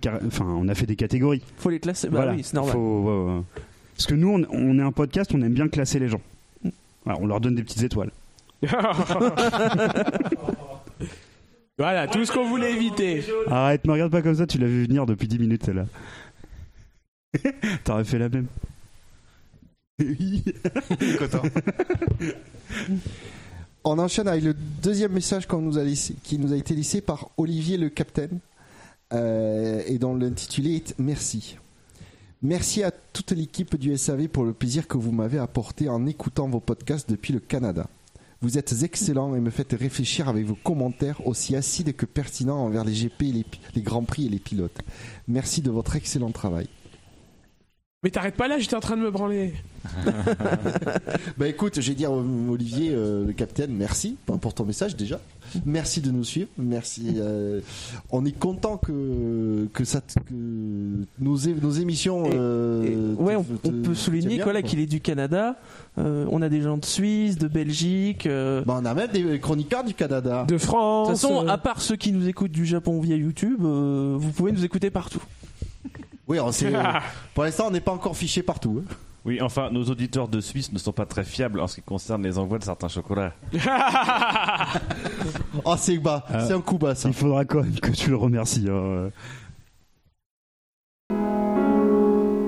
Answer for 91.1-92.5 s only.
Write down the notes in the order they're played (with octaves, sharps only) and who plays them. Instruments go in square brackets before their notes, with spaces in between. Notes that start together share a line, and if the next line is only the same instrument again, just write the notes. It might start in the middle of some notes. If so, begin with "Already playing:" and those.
Already playing: [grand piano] F#3 B3 E4 G#4 B4 [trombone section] G#3
[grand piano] F#3 A3 C#4